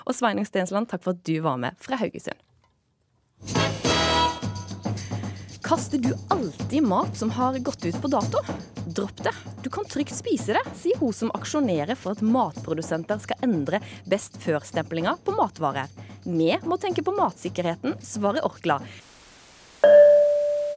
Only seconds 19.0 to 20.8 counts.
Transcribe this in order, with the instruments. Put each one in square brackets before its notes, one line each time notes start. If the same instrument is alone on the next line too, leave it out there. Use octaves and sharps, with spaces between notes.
[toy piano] D5